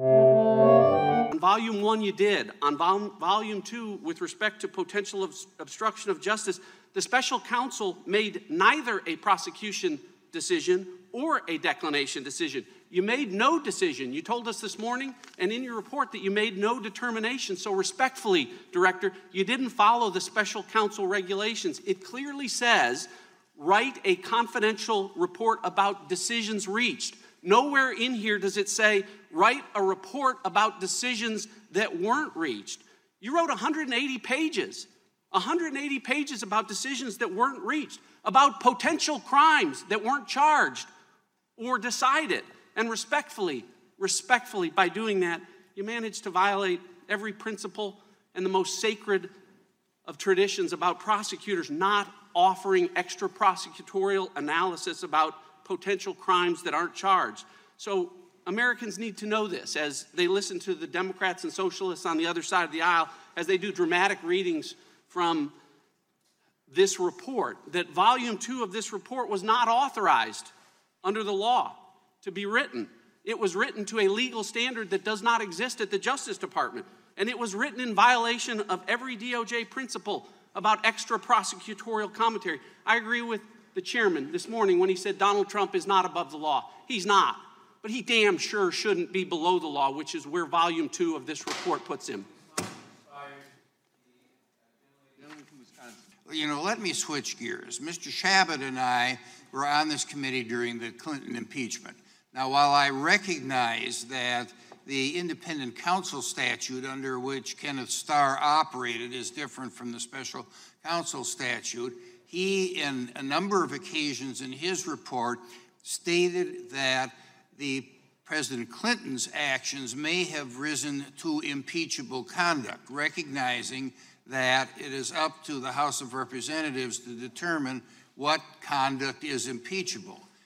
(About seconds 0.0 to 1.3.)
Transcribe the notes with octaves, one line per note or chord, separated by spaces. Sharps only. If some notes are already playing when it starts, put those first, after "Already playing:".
Already playing: C3
A3
A3
C3
A#3 C#5
G2 D5
D3 G5
A#3 F#5